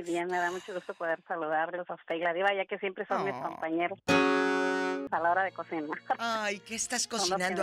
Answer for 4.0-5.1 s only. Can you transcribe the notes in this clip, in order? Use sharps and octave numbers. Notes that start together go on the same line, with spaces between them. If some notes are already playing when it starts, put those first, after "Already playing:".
F#3 C#4 G#4 C#5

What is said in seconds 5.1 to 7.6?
a la hora de cocinar. Ay, ¿qué estás cocinando